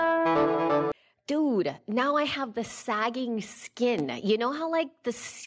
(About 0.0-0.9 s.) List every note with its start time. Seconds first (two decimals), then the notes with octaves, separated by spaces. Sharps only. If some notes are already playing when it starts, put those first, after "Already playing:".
Already playing: E4
0.26 E3
0.36 D3
0.47 E3
0.58 E3
0.70 D3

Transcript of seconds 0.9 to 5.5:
dude, now I have the sagging skin. You know how like the,